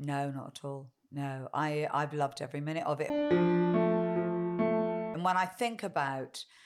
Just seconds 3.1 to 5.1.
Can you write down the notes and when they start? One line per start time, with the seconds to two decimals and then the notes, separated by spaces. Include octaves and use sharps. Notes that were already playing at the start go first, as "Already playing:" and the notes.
Already playing: D4
3.31 F3
3.74 A3
4.16 F3
4.59 A3